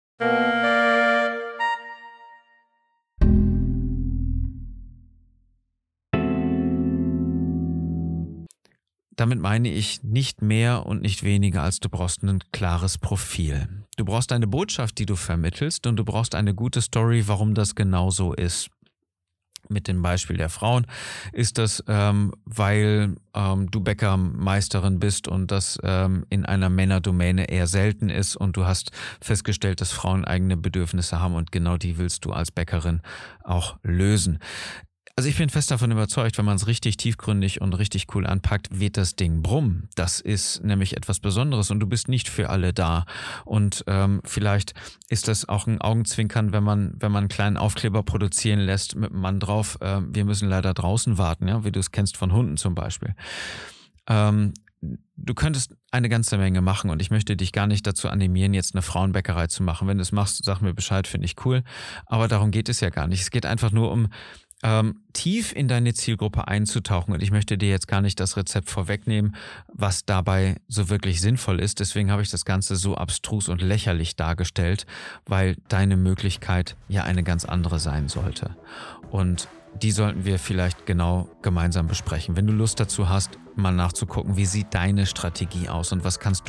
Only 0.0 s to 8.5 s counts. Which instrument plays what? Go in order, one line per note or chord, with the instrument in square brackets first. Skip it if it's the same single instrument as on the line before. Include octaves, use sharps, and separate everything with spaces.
[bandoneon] B2 [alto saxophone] A#3
[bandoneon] D5
A#5
[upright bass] E1 C4
[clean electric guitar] E2 G#3 C4 F#4 A4 E5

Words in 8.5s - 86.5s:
Damit meine ich nicht mehr und nicht weniger, als du brauchst ein klares Profil. Du brauchst eine Botschaft, die du vermittelst und du brauchst eine gute Story, warum das genau so ist mit dem Beispiel der Frauen, ist das, ähm, weil ähm, du Bäckermeisterin bist und das ähm, in einer Männerdomäne eher selten ist und du hast festgestellt, dass Frauen eigene Bedürfnisse haben und genau die willst du als Bäckerin auch lösen. Also ich bin fest davon überzeugt, wenn man es richtig tiefgründig und richtig cool anpackt, wird das Ding brummen. Das ist nämlich etwas Besonderes und du bist nicht für alle da. Und ähm, vielleicht ist das auch ein Augenzwinkern, wenn man, wenn man einen kleinen Aufkleber produzieren lässt mit einem Mann drauf, äh, wir müssen leider draußen warten, ja, wie du es kennst von Hunden zum Beispiel. Ähm, du könntest eine ganze Menge machen und ich möchte dich gar nicht dazu animieren, jetzt eine Frauenbäckerei zu machen. Wenn du es machst, sag mir Bescheid, finde ich cool. Aber darum geht es ja gar nicht. Es geht einfach nur um ähm, tief in deine Zielgruppe einzutauchen. Und ich möchte dir jetzt gar nicht das Rezept vorwegnehmen, was dabei so wirklich sinnvoll ist. Deswegen habe ich das Ganze so abstrus und lächerlich dargestellt, weil deine Möglichkeit ja eine ganz andere sein sollte. Und die sollten wir vielleicht genau gemeinsam besprechen. Wenn du Lust dazu hast, mal nachzugucken, wie sieht deine Strategie aus und was kannst